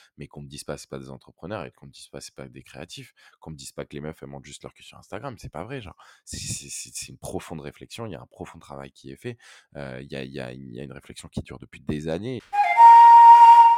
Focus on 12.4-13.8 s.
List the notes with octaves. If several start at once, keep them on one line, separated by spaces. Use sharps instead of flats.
G#5
F5
A#5